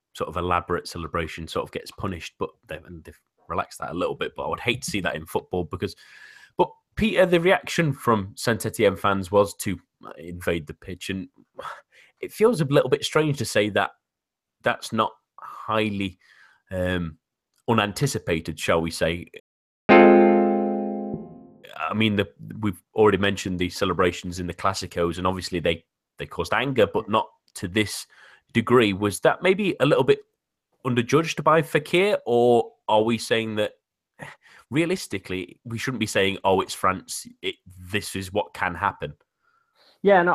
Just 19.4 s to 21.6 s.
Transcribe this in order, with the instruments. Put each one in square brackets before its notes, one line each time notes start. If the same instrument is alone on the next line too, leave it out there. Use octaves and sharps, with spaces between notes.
[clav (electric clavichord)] G#3 C4 F4 A4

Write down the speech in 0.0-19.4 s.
sort of elaborate celebration sort of gets punished. But they've, they've relaxed that a little bit. But I would hate to see that in football because. But Peter, the reaction from Saint Etienne fans was to invade the pitch, and it feels a little bit strange to say that that's not highly um, unanticipated, shall we say?